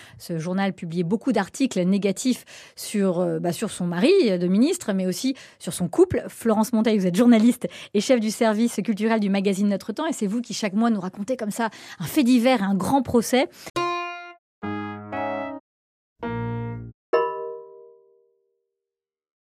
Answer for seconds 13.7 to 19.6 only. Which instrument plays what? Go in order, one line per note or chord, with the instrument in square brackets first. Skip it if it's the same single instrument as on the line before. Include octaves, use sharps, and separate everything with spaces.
[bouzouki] F4
[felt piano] G#2 [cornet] G#4
[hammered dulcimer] C#4 D#4 [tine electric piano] C#5 F#5 G#5 [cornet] E5
[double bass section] A#1 [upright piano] A#3
[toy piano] G4 A#4 D#5 B5 C6